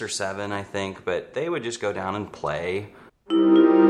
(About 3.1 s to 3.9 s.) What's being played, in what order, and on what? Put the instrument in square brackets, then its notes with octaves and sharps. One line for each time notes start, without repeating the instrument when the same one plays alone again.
[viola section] G3 C4 D#4 G4 A#4 [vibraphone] E4
[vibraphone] F4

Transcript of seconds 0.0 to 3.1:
or seven, I think. But they would just go down and play.